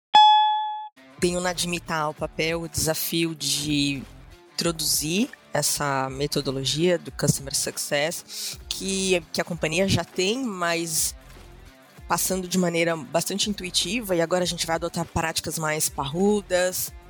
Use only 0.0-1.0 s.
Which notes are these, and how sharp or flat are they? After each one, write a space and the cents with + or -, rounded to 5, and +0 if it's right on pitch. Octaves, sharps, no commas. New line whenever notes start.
G#5 +45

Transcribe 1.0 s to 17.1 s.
tenho na Admitar o papel, o desafio de introduzir essa metodologia do Customer Success que, que a companhia já tem, mas passando de maneira bastante intuitiva e agora a gente vai adotar práticas mais parrudas,